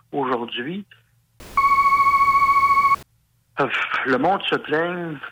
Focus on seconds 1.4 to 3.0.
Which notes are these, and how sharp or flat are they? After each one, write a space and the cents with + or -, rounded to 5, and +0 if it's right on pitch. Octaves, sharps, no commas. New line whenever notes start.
C#6 +5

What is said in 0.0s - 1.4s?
aujourd'hui,